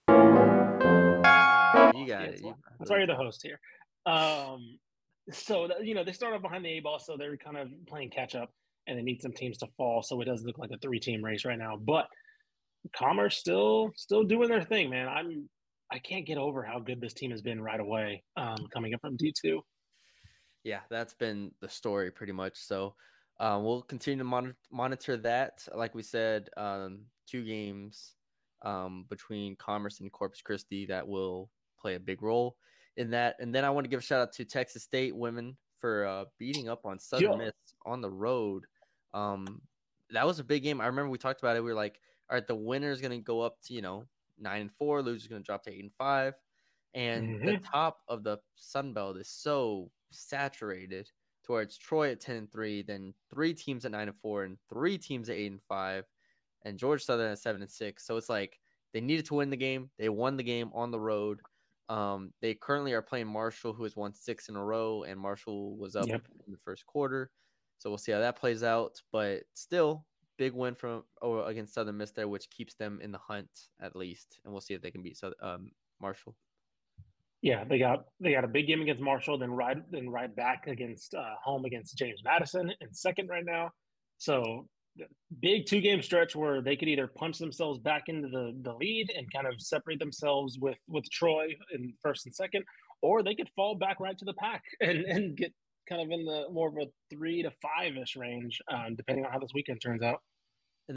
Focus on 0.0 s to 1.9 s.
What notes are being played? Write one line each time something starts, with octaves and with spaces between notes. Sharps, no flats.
A2 E3 A#3 C#4 F4
G3 B3
F2 C5
F5 F#5 G#5 C#6 F6 G#6
A#3 C4 C#4 E4